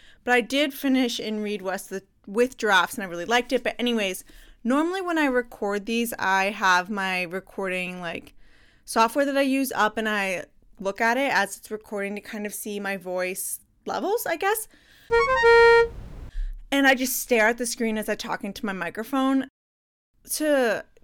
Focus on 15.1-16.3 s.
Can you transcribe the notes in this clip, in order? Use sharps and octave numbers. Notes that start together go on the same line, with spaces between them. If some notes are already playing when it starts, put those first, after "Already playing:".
A#4
C#6
C5
A#5
A#4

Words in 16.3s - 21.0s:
And I just stare at the screen as I talk into my microphone. To